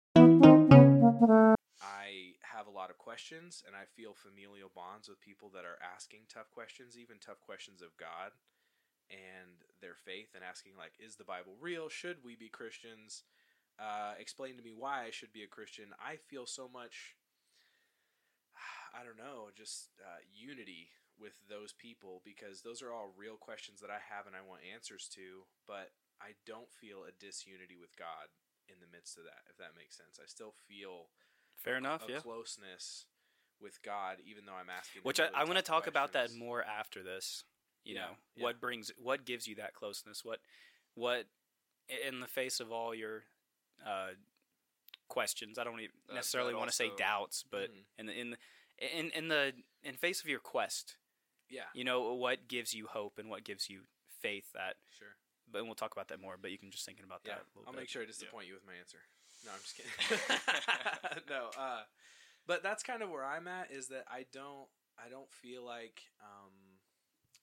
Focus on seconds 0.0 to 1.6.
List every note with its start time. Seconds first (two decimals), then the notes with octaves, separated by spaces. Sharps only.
0.16 E3 B3 E4
0.39 C#4
0.43 D#3 C4 D#4
0.67 C4
0.71 C#3 B3 C#4
1.00 A#3
1.19 A#3
1.27 A3